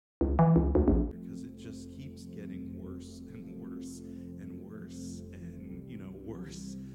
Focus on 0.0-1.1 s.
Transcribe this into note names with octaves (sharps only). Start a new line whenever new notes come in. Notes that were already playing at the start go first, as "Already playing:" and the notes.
C#2
E3
C#2
D2
A#1